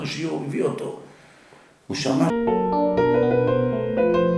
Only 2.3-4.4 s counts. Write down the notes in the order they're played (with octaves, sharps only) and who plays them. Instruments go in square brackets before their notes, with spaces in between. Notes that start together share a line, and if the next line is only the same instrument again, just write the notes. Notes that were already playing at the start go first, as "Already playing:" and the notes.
Already playing: [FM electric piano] A#3 [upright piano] A#4
[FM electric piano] F#3 [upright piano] A4
[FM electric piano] D4
[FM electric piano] B2 [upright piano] A#4
[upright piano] B4
[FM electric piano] B3
[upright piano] B4
[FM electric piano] B2 [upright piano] C5
[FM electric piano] A3
[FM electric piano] F3 [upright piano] B4
[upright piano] C5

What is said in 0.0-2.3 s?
לשיעור, הביא אותו. הוא שמע